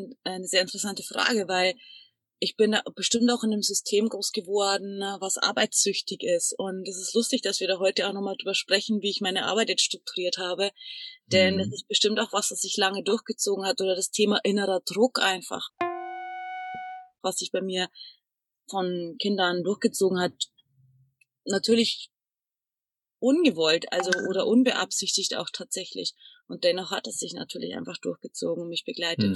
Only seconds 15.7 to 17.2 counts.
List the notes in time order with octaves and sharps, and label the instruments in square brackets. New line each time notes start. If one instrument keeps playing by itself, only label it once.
[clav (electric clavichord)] F4 [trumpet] F#5